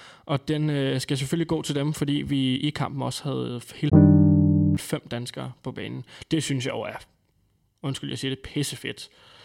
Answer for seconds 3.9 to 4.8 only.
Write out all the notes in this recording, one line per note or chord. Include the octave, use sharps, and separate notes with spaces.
F#2 D#3 G3 D4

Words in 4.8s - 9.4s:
fem danskere på banen. Det synes jeg jo er, undskyld jeg siger det, pissefedt.